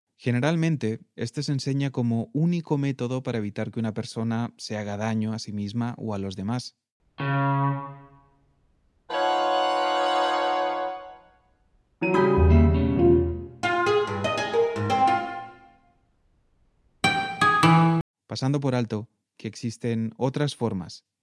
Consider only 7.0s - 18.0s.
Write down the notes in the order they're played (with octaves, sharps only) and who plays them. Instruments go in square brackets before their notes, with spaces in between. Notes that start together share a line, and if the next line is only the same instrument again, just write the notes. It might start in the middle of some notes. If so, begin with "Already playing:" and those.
[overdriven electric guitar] C#3
[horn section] F3 D#4 B4 C#5 F5 F#5
[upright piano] E3 F#3 D#7
[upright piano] C#3 G3 [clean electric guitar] F#4 G#5 [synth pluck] B5 D#6 G6
[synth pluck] E2
[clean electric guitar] D#3 A#3 E5
B2 A3 C#4
[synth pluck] E2 F4
[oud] F4
G#4
G2
D#5
G#4
A#4
G#2
C4
F4
[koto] G5
G#4
E3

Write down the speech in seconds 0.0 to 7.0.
Generalmente, este se enseña como único método para evitar que una persona se haga daño a sí misma o a los demás,